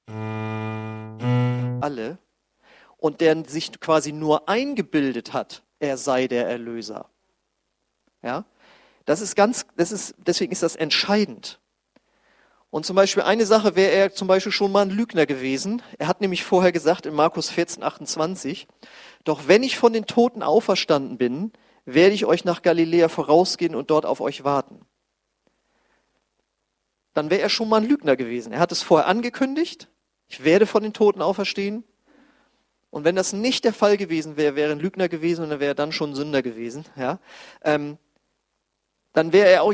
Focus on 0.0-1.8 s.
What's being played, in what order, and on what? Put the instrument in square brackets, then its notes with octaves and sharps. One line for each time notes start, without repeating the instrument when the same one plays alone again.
[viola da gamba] A2
B2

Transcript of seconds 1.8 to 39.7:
alle und der sich quasi nur eingebildet hat, er sei der Erlöser. Ja? Das ist ganz, das ist, deswegen ist das entscheidend. Und zum Beispiel eine Sache wäre er zum Beispiel schon mal ein Lügner gewesen. Er hat nämlich vorher gesagt in Markus 14, 28, doch wenn ich von den Toten auferstanden bin, werde ich euch nach Galiläa vorausgehen und dort auf euch warten. Dann wäre er schon mal ein Lügner gewesen. Er hat es vorher angekündigt, ich werde von den Toten auferstehen. Und wenn das nicht der Fall gewesen wäre, wäre er ein Lügner gewesen und dann wäre er dann schon Sünder gewesen. Ja? Ähm, dann wäre er auch